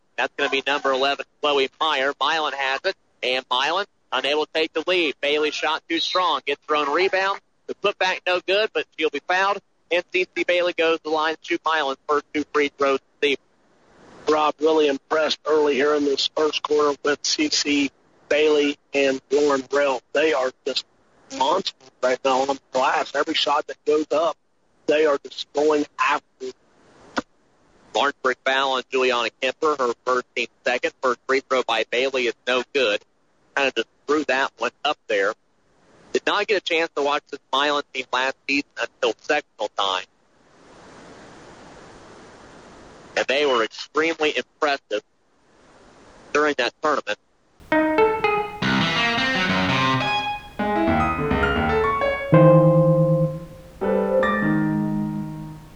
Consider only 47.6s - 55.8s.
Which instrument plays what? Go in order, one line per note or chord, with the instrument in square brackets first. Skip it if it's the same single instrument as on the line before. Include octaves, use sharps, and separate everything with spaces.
[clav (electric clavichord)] D#4
A4
G#4
[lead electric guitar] C2
E3
A#3
C4
F#3
F#2
C3
G#5
[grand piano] G#3
E4
D#2
D#6
D3
C#2
F6
D#2
A4
C#6
C#5
[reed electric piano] D#3 E3 C5
[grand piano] G3 A4 B4 [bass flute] C5
[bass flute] G#3 [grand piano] D6 A6 A#6
[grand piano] D#3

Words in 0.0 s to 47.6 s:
That's going to be number 11, Chloe Meyer. Milan has it, and Milan unable to take the lead. Bailey shot too strong, gets thrown rebound. The putback no good, but she'll be fouled. And CC Bailey goes to the line, shoot Milan's first two free throws this Rob really impressed early here in this first quarter with CC Bailey and Lauren Rell. They are just monsters right now on the glass. Every shot that goes up, they are just going after. Lawrenceburg foul on Juliana Kemper, her first team second. First free throw by Bailey is no good. Kind of just threw that one up there. Did not get a chance to watch this Milan team last season until sectional time. And they were extremely impressive during that tournament